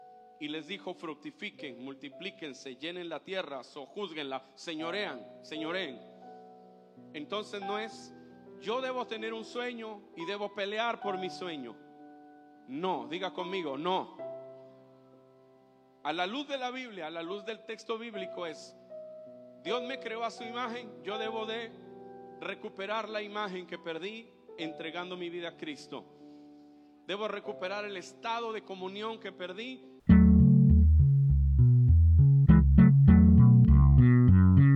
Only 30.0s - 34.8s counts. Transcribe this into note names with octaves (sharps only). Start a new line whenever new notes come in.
D#2 F#3 A3
C#3
D#2
C#3
C#2
B2
E2
C#3
C#2 E3 G#3
C#3 F#3 A3
E2 F#3 A3
B2
C#2
B2
F#2
C#3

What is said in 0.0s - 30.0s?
y les dijo fructifiquen, multiplíquense, llenen la tierra, sojuzguenla, señorean, señoreen. Entonces no es yo debo tener un sueño y debo pelear por mi sueño. No, diga conmigo, no. A la luz de la Biblia, a la luz del texto bíblico es Dios me creó a su imagen, yo debo de recuperar la imagen que perdí entregando mi vida a Cristo. Debo recuperar el estado de comunión que perdí